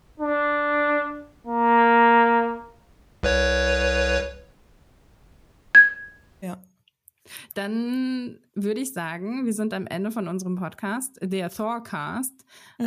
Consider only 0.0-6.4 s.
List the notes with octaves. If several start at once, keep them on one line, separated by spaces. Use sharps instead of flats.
D4
A#3
C2 B4 C#5
G#6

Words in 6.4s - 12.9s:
Ja. Dann würde ich sagen, wir sind am Ende von unserem Podcast, der Thorcast, mhm.